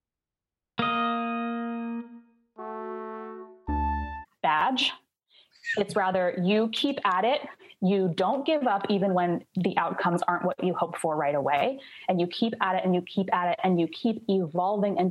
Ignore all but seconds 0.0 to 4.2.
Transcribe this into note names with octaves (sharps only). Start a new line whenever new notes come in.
A#3 D#5
A3 F#4
D2 D4 A5